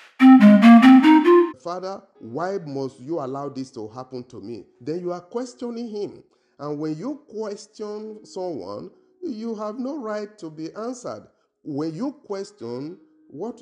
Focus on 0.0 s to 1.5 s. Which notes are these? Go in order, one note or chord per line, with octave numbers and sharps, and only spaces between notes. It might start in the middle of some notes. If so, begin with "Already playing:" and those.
C4
G#3
A#3
C4
D#4
F4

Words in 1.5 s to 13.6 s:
Father, why must you allow this to happen to me? Then you are questioning him. And when you question someone, you have no right to be answered. When you question what